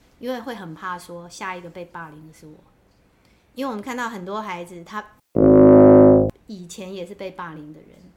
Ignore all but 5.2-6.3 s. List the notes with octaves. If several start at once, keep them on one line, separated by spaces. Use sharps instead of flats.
G#1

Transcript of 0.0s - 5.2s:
因为会很怕说下一个被霸凌的是我。因为我们看到很多孩子，他